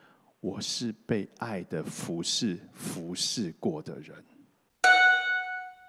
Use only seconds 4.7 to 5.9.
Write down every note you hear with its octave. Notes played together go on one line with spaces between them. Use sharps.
F#5